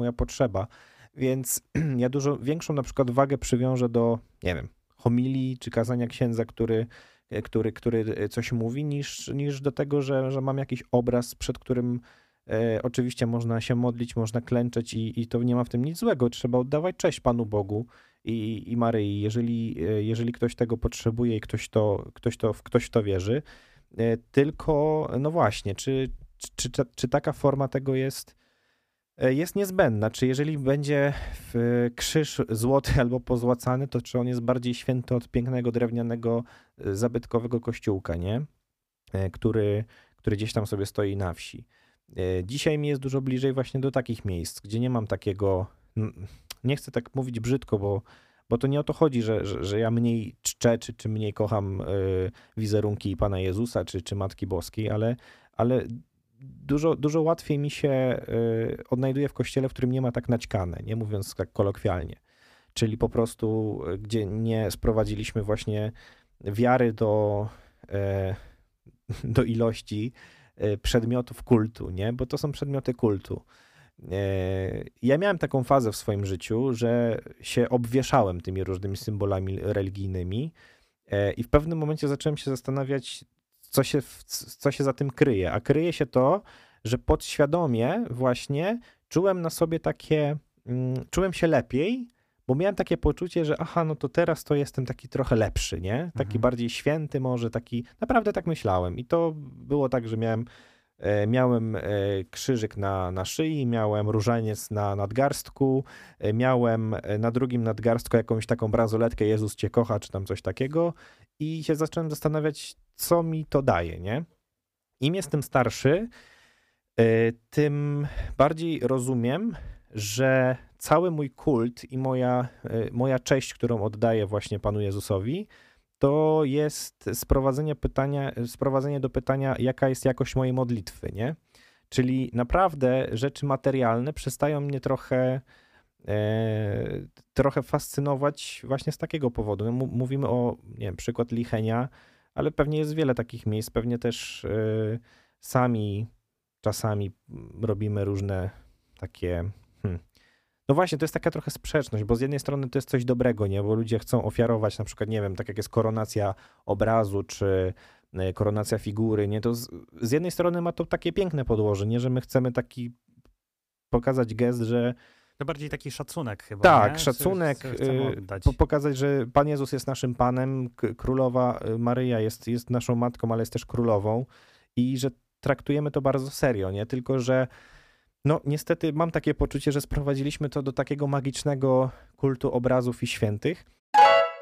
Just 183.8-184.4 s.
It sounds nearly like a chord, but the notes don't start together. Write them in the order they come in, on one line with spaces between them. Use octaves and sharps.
G#5 B4 C#5 E5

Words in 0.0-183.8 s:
moja potrzeba. Więc ja dużo większą na przykład wagę przywiążę do, nie wiem, homilii czy kazania księdza, który, który, który coś mówi, niż, niż do tego, że, że mam jakiś obraz, przed którym e, oczywiście można się modlić, można klęczeć i, i to nie ma w tym nic złego. Trzeba oddawać cześć Panu Bogu i, i Maryi. Jeżeli, e, jeżeli ktoś tego potrzebuje i ktoś, to, ktoś, to, ktoś w to wierzy, e, tylko, no właśnie, czy, czy, czy, czy taka forma tego jest, jest niezbędna? Czy jeżeli będzie krzyż złoty albo pozłacany, to czy on jest bardziej święty od pięknego, drewnianego, zabytkowego kościółka, nie? Który, który gdzieś tam sobie stoi na wsi. Dzisiaj mi jest dużo bliżej właśnie do takich miejsc, gdzie nie mam takiego nie chcę tak mówić brzydko, bo, bo to nie o to chodzi, że, że, że ja mniej czczę, czy, czy mniej kocham y, wizerunki Pana Jezusa, czy, czy Matki Boskiej, ale, ale dużo, dużo łatwiej mi się y, odnajduje w kościele, w którym nie ma tak naćkane, nie mówiąc tak kolokwialnie. Czyli po prostu, gdzie nie sprowadziliśmy właśnie wiary do, do ilości przedmiotów kultu, nie? Bo to są przedmioty kultu. E, ja miałem taką fazę w swoim życiu, że się obwieszałem tymi różnymi symbolami religijnymi e, i w pewnym momencie zacząłem się zastanawiać, co się, co się za tym kryje. A kryje się to, że podświadomie właśnie czułem na sobie takie, mm, czułem się lepiej, bo miałem takie poczucie, że aha, no to teraz to jestem taki trochę lepszy, nie? Taki mhm. bardziej święty może, taki, naprawdę tak myślałem. I to było tak, że miałem E, miałem e, krzyżyk na, na szyi, miałem różaniec na nadgarstku, e, miałem na drugim nadgarstku jakąś taką bransoletkę Jezus cię kocha, czy tam coś takiego i się zacząłem zastanawiać, co mi to daje, nie? Im jestem starszy, tym bardziej rozumiem, że cały mój kult i moja, moja cześć, którą oddaję właśnie Panu Jezusowi, to jest sprowadzenie, pytania, sprowadzenie do pytania, jaka jest jakość mojej modlitwy, nie? Czyli naprawdę rzeczy materialne przestają mnie trochę e, trochę fascynować właśnie z takiego powodu. No, mówimy o, nie wiem, przykład Lichenia, ale pewnie jest wiele takich miejsc, pewnie też e, sami czasami robimy różne takie. Hmm. No właśnie, to jest taka trochę sprzeczność, bo z jednej strony to jest coś dobrego, nie? Bo ludzie chcą ofiarować, na przykład, nie wiem, tak jak jest koronacja obrazu, czy e, koronacja figury, nie? To z, z jednej strony ma to takie piękne podłoże, nie? Że my chcemy taki pokazać gest, że to bardziej taki szacunek chyba. Tak, nie? szacunek, y, pokazać, że Pan Jezus jest naszym Panem, królowa y, Maryja jest, jest naszą matką, ale jest też królową i że traktujemy to bardzo serio, nie? Tylko, że no niestety mam takie poczucie, że sprowadziliśmy to do takiego magicznego kultu obrazów i świętych.